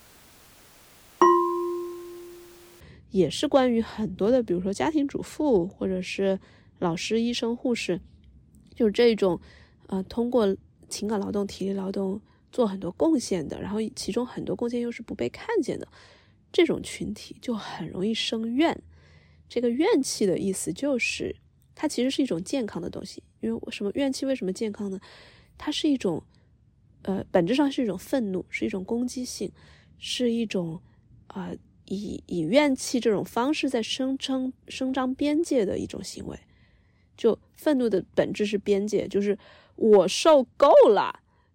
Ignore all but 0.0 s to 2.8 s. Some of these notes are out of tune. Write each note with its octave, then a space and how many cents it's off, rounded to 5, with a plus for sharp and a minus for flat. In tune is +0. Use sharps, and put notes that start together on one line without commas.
F4 +0 C6 +10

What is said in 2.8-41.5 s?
也是关于很多的，比如说家庭主妇，或者是老师、医生、护士，就是这种，呃，通过情感劳动、体力劳动做很多贡献的，然后其中很多贡献又是不被看见的，这种群体就很容易生怨。这个怨气的意思就是，它其实是一种健康的东西。因为什么怨气为什么健康呢？它是一种，呃，本质上是一种愤怒，是一种攻击性。是一种，啊，以以怨气这种方式在声称声张边界的一种行为。就愤怒的本质是边界，就是我受够了，